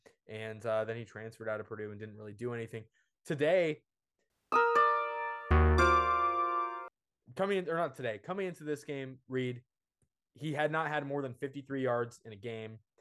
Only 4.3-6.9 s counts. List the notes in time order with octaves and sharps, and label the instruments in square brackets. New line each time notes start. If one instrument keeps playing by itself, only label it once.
[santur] A#4 D#6 E6
D5
[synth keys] D#2 [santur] F#4
[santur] F4 C5 F5 [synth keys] D6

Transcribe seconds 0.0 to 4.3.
And uh, then he transferred out of Purdue and didn't really do anything. Today,